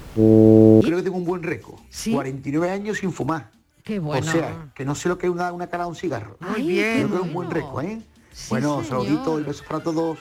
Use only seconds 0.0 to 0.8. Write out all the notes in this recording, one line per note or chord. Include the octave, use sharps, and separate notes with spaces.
A2